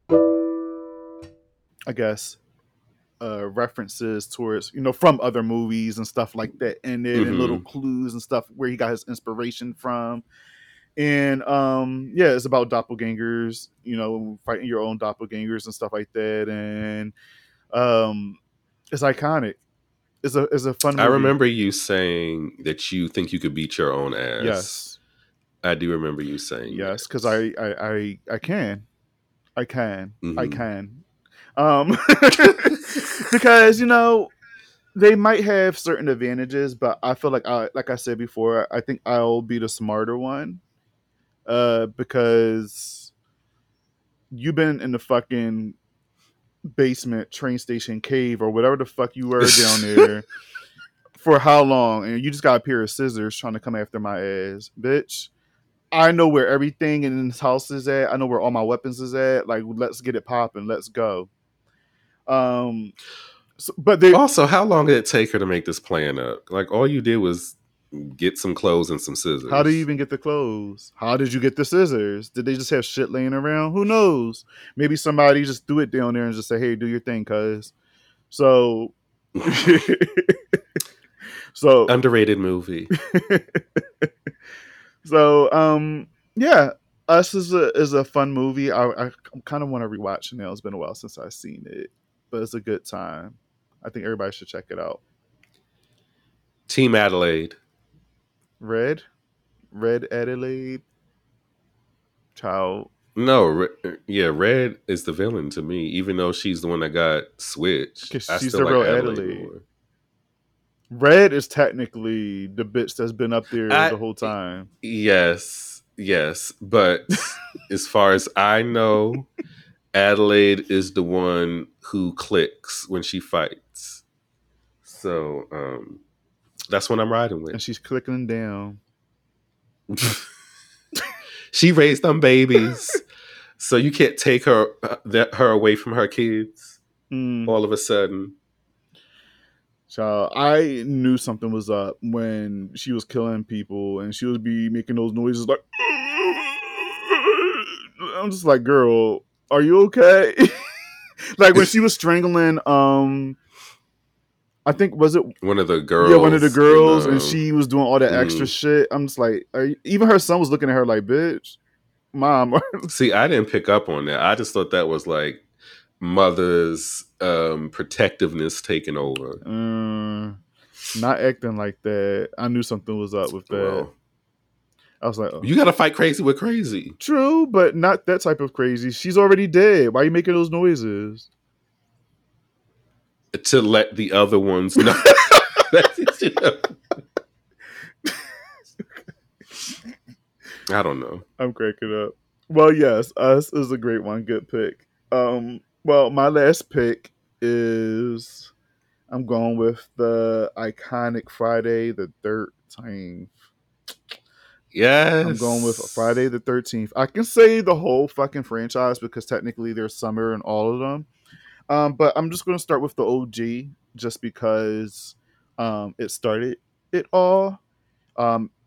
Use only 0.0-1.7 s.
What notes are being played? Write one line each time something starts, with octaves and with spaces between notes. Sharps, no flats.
E4 B4 D5